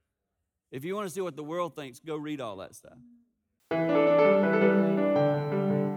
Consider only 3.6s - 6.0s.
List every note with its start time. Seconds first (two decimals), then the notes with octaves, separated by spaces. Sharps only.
3.71 E3
3.89 D4
3.95 A4
4.07 D4
4.19 A4
4.25 G3
4.43 E3 B4
4.53 A4
4.61 G3 B4
4.79 E3
4.97 D4
5.15 D3 G5
5.33 D3
5.52 G3
5.70 D3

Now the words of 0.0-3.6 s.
If you want to see what the world thinks, go read all that stuff.